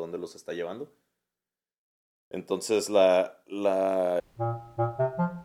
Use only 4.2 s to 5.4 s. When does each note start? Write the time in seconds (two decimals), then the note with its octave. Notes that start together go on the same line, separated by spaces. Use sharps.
4.39 A#2
4.79 A#2
4.99 C3
5.18 F3